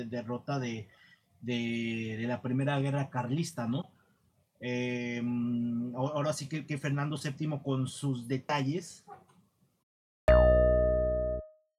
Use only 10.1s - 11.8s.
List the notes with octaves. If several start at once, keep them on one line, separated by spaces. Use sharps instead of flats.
B1 D#5